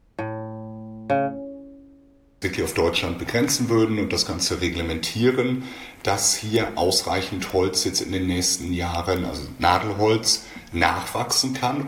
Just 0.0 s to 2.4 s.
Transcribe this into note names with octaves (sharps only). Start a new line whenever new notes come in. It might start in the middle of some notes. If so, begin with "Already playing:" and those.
A2
C#3